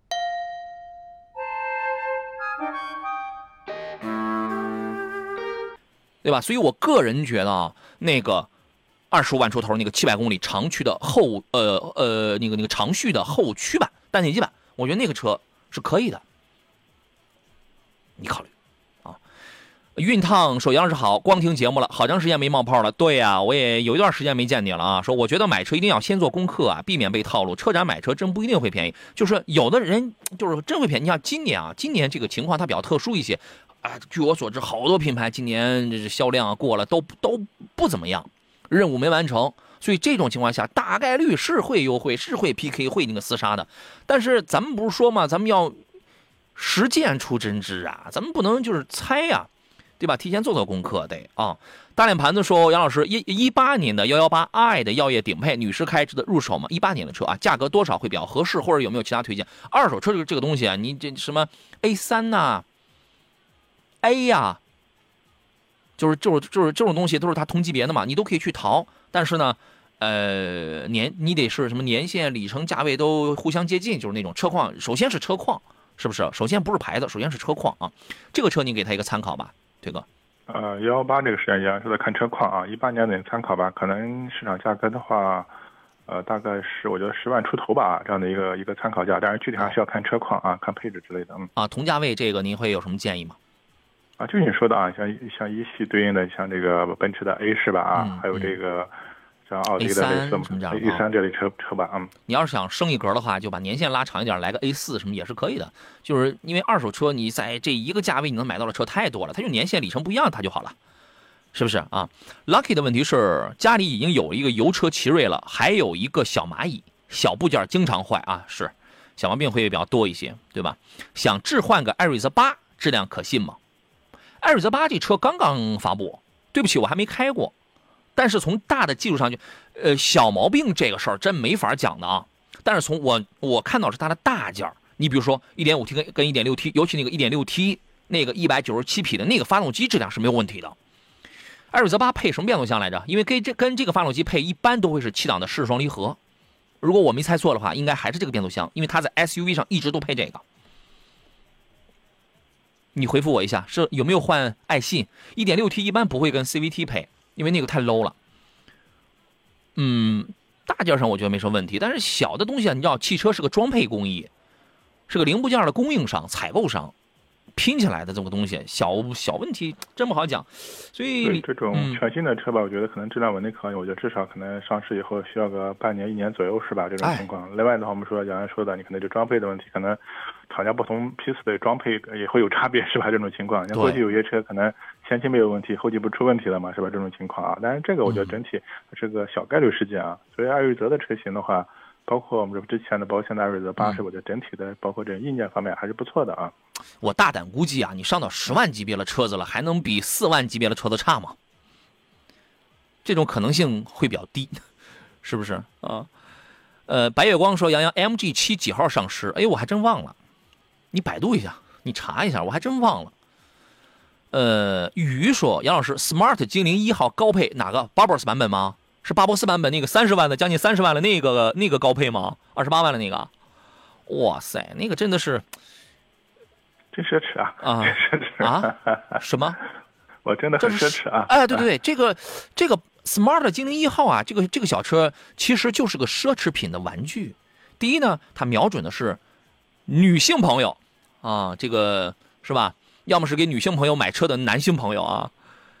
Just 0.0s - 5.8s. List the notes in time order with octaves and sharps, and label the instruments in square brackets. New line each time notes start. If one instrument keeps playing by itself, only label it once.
[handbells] F5
[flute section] C5 A5 A#5
G#5 D#6 F6 G#6
D4 D#4 G5 D6
C#6 G6
G5 D#6
[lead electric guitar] G4 D#5
[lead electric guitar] A2 [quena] E4
[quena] G4
[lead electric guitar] A#4